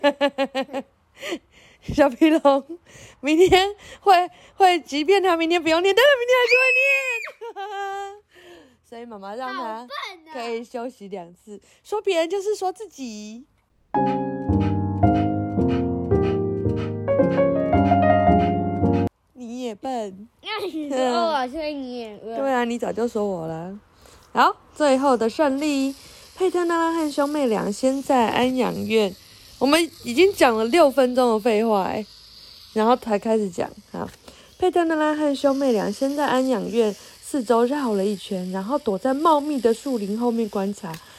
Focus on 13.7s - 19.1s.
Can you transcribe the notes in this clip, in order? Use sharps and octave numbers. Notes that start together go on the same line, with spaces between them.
C#3 G3 C4 G#5
G2 D#3 A#3
G#2 D#3 G#3 C4 F5
F2 C3 F3 A#3
G#2 F3 A#3 G4
G#2 D#3 A#3
C#5
C#3 F3 A#3 C#4 C5
C#5
D#5
G2 G3 C#4 F5
F5
D#5
F5
G2 F3 G#3 C#4 F5
G2 F3 A#3 C#4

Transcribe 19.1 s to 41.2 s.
你也笨。那你说我是你也笨对啊，你早就说我了。好，最后的胜利，佩特纳拉和兄妹俩先在安养院。我们已经讲了六分钟的废话哎，然后才开始讲。好，佩特纳拉和兄妹俩先在安养院四周绕了一圈，然后躲在茂密的树林后面观察。